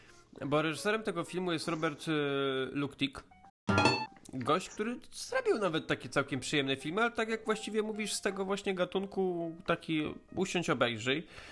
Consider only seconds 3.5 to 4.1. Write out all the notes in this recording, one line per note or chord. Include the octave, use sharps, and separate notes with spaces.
G2
G#5
A5